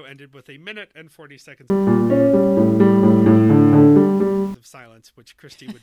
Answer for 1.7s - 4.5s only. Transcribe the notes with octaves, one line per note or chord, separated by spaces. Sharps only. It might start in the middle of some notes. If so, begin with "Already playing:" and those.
Already playing: G3
A#2
C#4
G3
A2
G3
A2
A2
D3
D3
G3
G3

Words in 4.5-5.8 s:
of silence, which Christy would